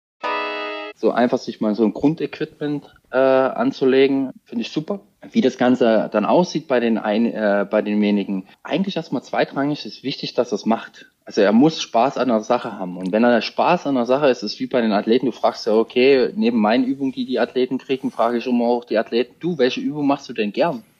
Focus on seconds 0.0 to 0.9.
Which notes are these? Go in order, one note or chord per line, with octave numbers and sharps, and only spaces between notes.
B3 D#4 G#4 D5 E5 A#5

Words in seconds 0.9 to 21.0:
So einfach sich mal so ein Grundequipment äh, anzulegen, finde ich super. Wie das Ganze dann aussieht bei den ein, äh, bei den wenigen, eigentlich erstmal zweitrangig ist wichtig, dass er es macht. Also er muss Spaß an der Sache haben. Und wenn er Spaß an der Sache ist, ist wie bei den Athleten, du fragst ja, okay, neben meinen Übungen, die die Athleten kriegen, frage ich immer auch die Athleten, du, welche Übung machst du denn gern?